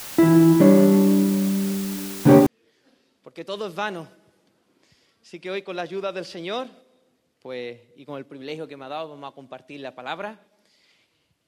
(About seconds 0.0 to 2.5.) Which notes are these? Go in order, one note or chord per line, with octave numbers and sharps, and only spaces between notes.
E3 E4
G3 D4 C#5
D3 A#3 B3 D4 G4 C#5